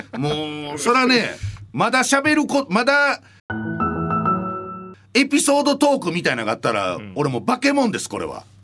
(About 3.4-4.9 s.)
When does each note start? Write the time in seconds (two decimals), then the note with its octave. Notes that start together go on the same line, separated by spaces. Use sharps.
3.50 A2 F#6
3.65 E3
3.80 E2 E6
3.95 E3
4.10 A2 E6
4.25 F#3 E6